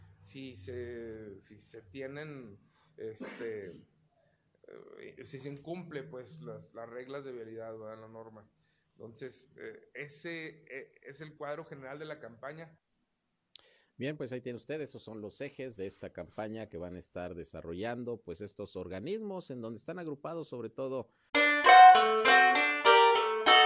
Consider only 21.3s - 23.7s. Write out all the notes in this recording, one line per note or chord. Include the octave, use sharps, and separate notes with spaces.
D4
F#4 C5 F#5
A3
C4 F#4
D4
G4 A#4 D5
A3
D#4 F#4 A4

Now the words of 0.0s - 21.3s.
si se, si se tienen, este, eh, si se incumple pues las, las reglas de vialidad, la norma. Entonces, eh, ese es el cuadro general de la campaña. Bien, pues ahí tienen ustedes, esos son los ejes de esta campaña que van a estar desarrollando, pues estos organismos en donde están agrupados sobre todo